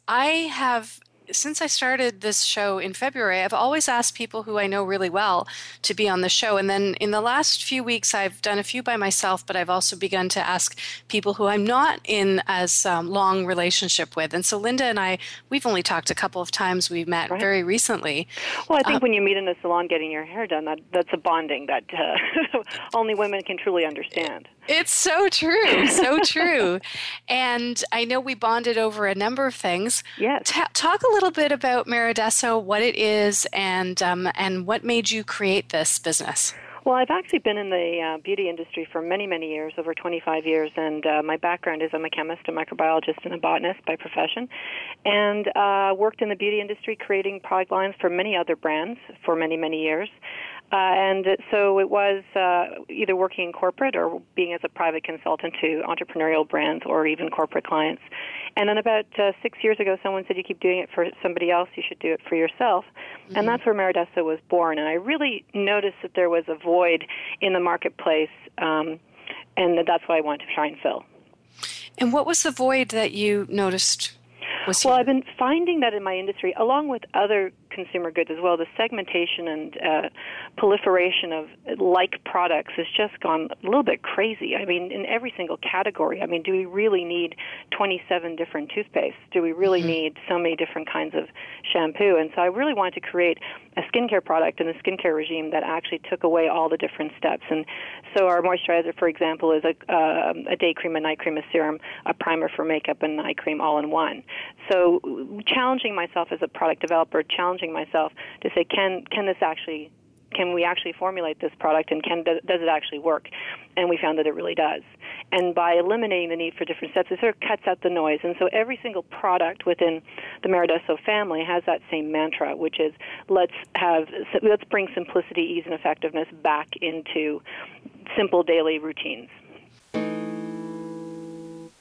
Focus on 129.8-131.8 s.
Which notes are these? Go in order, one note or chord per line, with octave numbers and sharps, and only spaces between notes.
E3 A3 D#4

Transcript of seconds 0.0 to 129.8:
I have since I started this show in February, I've always asked people who I know really well to be on the show. And then in the last few weeks, I've done a few by myself, but I've also begun to ask people who I'm not in as um, long relationship with. And so Linda and I, we've only talked a couple of times. We've met right. very recently. Well, I think uh, when you meet in a salon getting your hair done, that that's a bonding that uh, only women can truly understand. It's so true, so true. And I know we bonded over a number of things. Yes. Talk a little bit about Mèreadesso, what it is, and um, and what made you create this business. Well, I've actually been in the uh, beauty industry for many, many years, over 25 years, and uh, my background is I'm a chemist, a microbiologist, and a botanist by profession, and uh, worked in the beauty industry creating product lines for many other brands for many, many years. Uh, and so it was uh, either working in corporate or being as a private consultant to entrepreneurial brands or even corporate clients. And then about uh, six years ago, someone said, "You keep doing it for somebody else, you should do it for yourself." Mm-hmm. And that's where Mèreadesso was born. And I really noticed that there was a void in the marketplace, um, and that's why I wanted to try and fill. And what was the void that you noticed? Well, I've been finding that in my industry, along with other consumer goods as well, the segmentation and uh, proliferation of like products has just gone a little bit crazy. I mean, in every single category. I mean, do we really need 27 different toothpastes? Do we really mm-hmm. need so many different kinds of shampoo? And so I really wanted to create a skincare product and a skincare regime that actually took away all the different steps. And so our moisturizer, for example, is a, uh, a day cream, a night cream, a serum, a primer for makeup, and night cream all in one. So challenging myself as a product developer, challenging myself to say, can can this actually can we actually formulate this product and can does it actually work? And we found that it really does. And by eliminating the need for different steps it sort of cuts out the noise. And so every single product within the Mèreadesso family has that same mantra which is let's have let's bring simplicity ease and effectiveness back into simple daily routines